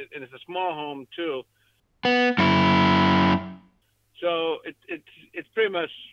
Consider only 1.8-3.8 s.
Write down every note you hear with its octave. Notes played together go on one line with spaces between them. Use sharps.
B3
F#2 E4